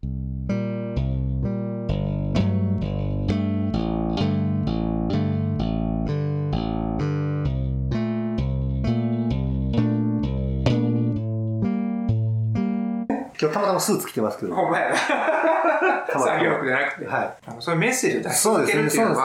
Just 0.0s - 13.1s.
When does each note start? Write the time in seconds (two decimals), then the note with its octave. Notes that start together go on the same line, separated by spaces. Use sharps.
0.03 C2
0.49 A#2 G3
0.96 C2
1.43 A#2 G3
1.89 G1
2.35 G2 F#3 A3
2.81 G1
3.28 G2 F#3 A3
3.74 A1
4.20 G2 D3 A3
4.67 A1
5.13 G2 D3 A3
5.59 A1
6.06 G2 D3
6.52 A1
6.99 G2 D3
7.45 C2
7.91 A#2 A3
8.38 C2
8.84 A#2 A3
9.30 C2
9.77 A#2 A3 D4
10.23 C2
10.69 A#2 A3 D4
11.16 A2
11.62 G3 A#3
12.08 A2
12.55 G3 A#3